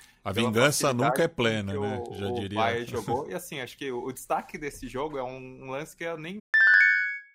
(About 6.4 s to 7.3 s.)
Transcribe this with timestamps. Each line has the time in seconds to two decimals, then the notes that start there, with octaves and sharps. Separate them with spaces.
6.54 A6
6.61 G6
6.67 F#6
6.74 G#6
6.81 C#7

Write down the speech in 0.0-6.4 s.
A vingança nunca é plena, né? O, Já diria. O Bayern jogou. E assim, acho que o, o destaque desse jogo é um lance que eu nem